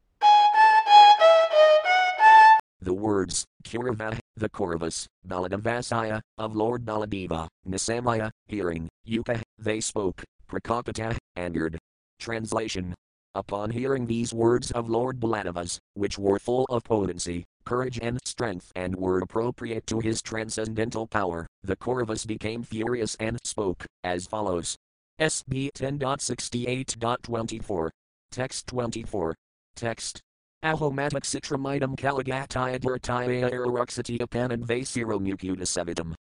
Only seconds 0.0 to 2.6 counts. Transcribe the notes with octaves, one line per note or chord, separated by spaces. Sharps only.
G#5
A5
G#5
E5
D#5
F#5
A5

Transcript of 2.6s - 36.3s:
The words, Kurava, the Kauravas, Baladavasaya, of Lord Baladeva, Nisamaya, hearing, Yuka, they spoke, Prakopata, angered. Translation Upon hearing these words of Lord Baladevas, which were full of potency, courage, and strength and were appropriate to his transcendental power, the Kauravas became furious and spoke, as follows. SB 10.68.24. Text 24. Text. Ahomatic citramidum caligataya dlertaya eruxity apanad vasiromucudasevitum.